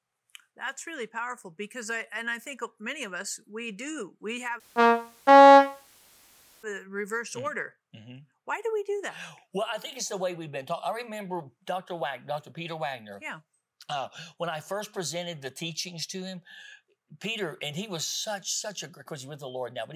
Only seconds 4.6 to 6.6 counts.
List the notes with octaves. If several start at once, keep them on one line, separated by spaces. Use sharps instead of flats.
A#3
C#4